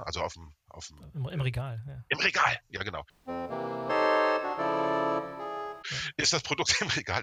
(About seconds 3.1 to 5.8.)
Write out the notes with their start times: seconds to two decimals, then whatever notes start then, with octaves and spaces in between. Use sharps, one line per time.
3.27 F2 C4
3.49 C3 E3 A#3
3.89 D#4 G4 A4 C5 C#5 C6
4.43 D4 F#4
4.58 C#3 F3 E4 A4 D5
5.39 G#4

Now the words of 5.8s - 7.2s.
Ja. Ist das Produkt im Regal?